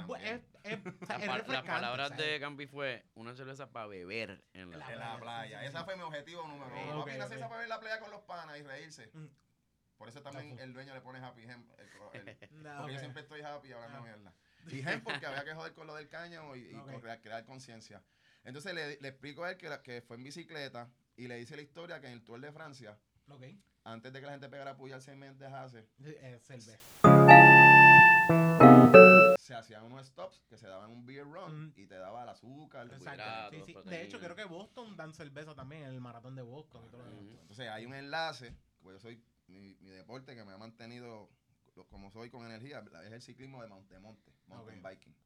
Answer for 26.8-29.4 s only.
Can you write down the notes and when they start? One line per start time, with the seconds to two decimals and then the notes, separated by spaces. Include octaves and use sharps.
27.04 C#3 F3 G#3 D#6
27.29 E4 F5 G#5 A5
28.29 E3
28.60 C3 B3 D#4 G#4 A#4 F5
28.94 F#3 A4 C#5 E6